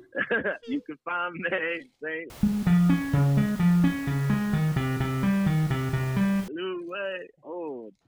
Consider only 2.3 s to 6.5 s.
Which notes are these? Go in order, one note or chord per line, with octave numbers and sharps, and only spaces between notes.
G#3
F3
C#4
C#3
G#3
F3
C#4
C#3
G#3
D#3
C3
C3
G3
D#3
C3
C3
G3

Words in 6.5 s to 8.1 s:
Louis. Oh,